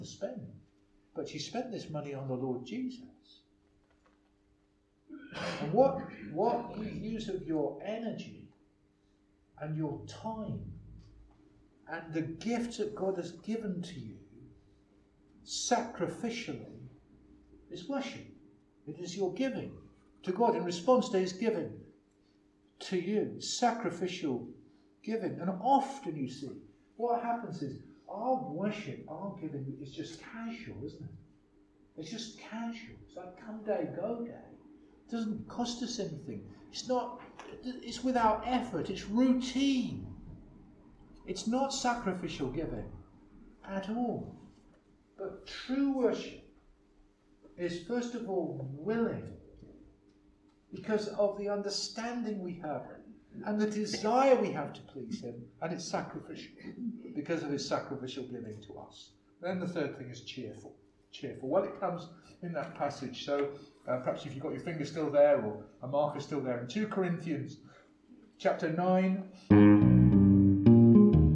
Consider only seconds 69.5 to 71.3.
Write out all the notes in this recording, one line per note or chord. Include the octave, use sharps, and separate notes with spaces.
G#2
B1
G2
A#2
G#3
D#2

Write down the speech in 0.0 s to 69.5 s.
to spend, but she spent this money on the Lord Jesus. And what, what use of your energy and your time and the gift that God has given to you sacrificially is worship. It is your giving to God in response to His giving to you. Sacrificial giving. And often you see, what happens is our worship, our giving is just casual, isn't it? It's just casual. It's like come day, go day. It doesn't cost us anything. It's not, it's without effort. It's routine. It's not sacrificial giving at all. But true worship is, first of all, willing because of the understanding we have and the desire we have to please Him, and it's sacrificial because of His sacrificial giving to us. Then the third thing is cheerful. Cheerful. Well, it comes in that passage. So uh, perhaps if you've got your finger still there or a marker still there in 2 Corinthians chapter 9